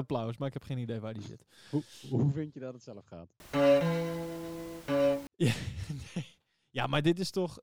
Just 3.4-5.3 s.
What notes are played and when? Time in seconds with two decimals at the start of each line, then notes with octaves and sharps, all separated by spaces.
3.53 C#3
3.81 E3
4.88 C#3